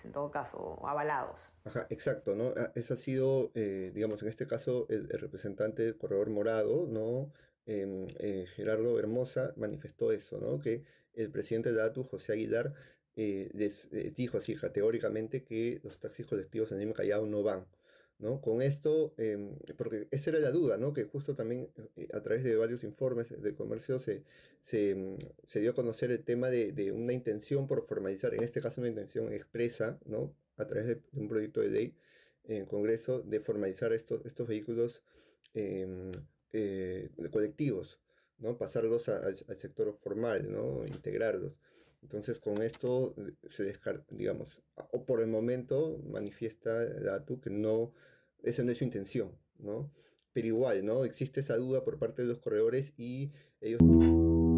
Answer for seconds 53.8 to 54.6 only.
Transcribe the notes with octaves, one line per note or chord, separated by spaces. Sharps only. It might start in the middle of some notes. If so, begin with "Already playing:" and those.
Already playing: E2
E3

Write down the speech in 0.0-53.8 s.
en todo caso, avalados. Ajá, exacto, ¿no? Ah, eso ha sido, eh, digamos, en este caso, el, representante del Corredor Morado, ¿no? Em, eh, Gerardo Hermosa manifestó eso, ¿no? Que el presidente de la ATU, José Aguilar, eh, les dijo así categóricamente que los taxis colectivos en Lima Callao no van. ¿No? Con esto, em, porque esa era la duda, ¿no? Que justo también eh, a través de varios informes de comercio se, em, se, dio a conocer el tema de, una intención por formalizar, en este caso una intención expresa, ¿no? A través de, un proyecto de ley en Congreso de formalizar estos, estos vehículos em, eh, colectivos, ¿no? Pasarlos al sector formal, ¿no? Integrarlos. Entonces con esto eh, se descarta, digamos, o por el momento manifiesta la ATU que no, esa no es su intención, ¿no? Pero igual, ¿no? Existe esa duda por parte de los corredores y ellos